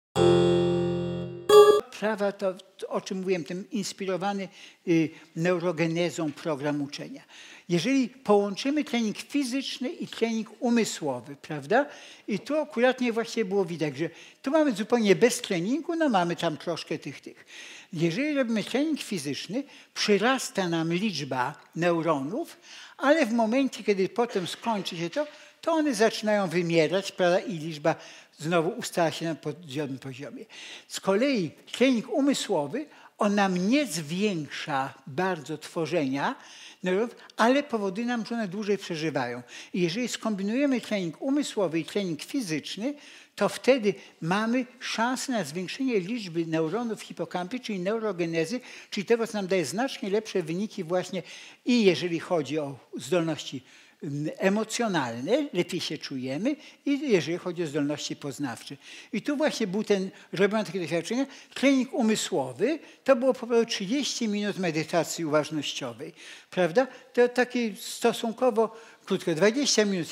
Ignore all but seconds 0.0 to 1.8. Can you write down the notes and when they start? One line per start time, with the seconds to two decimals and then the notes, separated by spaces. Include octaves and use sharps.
0.16 F2 C3
1.49 G#4 C#5 D5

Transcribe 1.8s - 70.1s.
prawa, to, o czym mówiłem, ten inspirowany y, neurogenezą program uczenia. Jeżeli połączymy trening fizyczny i trening umysłowy, prawda? I tu akurat nie właściwie było widać, że tu mamy zupełnie bez treningu, no mamy tam troszkę tych, tych. Jeżeli robimy trening fizyczny, przyrasta nam liczba neuronów, ale w momencie, kiedy potem skończy się to, to one zaczynają wymierać prawda? i liczba znowu ustala się na podobnym poziomie. Z kolei trening umysłowy, on nam nie zwiększa bardzo tworzenia, ale powoduje nam, że one dłużej przeżywają. I jeżeli skombinujemy trening umysłowy i trening fizyczny, to wtedy mamy szansę na zwiększenie liczby neuronów w hipokampie, czyli neurogenezy, czyli tego, co nam daje znacznie lepsze wyniki właśnie i jeżeli chodzi o zdolności emocjonalne, lepiej się czujemy i jeżeli chodzi o zdolności poznawcze. I tu właśnie był ten, robiąc takie doświadczenia, trening umysłowy, to było po prostu 30 minut medytacji uważnościowej, prawda? To taki stosunkowo krótko, 20 minut